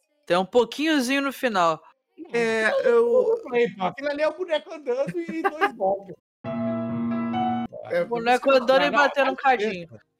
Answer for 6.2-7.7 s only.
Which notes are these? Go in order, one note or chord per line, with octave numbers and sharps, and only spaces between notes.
A#2 E5
E4
A#2
E4
A#2 F#5